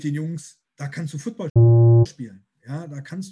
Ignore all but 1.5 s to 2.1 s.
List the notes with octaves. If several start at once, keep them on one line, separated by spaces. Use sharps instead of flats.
A#2